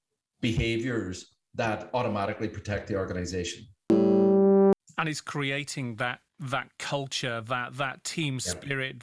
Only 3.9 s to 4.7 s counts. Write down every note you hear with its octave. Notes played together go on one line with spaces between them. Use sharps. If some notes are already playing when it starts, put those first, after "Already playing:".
Already playing: A2 G3